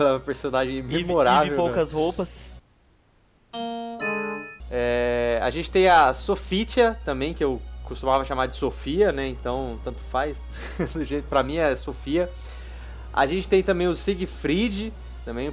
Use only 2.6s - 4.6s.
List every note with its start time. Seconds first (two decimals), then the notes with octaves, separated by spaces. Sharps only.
3.54 A#3 G7
4.00 D3 G#3 B5 E6 A6 D#7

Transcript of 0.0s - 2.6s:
ela é uma personagem memorável. Eve, Eve poucas né? roupas.